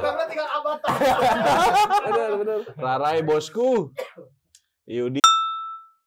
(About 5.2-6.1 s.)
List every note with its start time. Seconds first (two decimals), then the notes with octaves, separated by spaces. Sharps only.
5.24 E6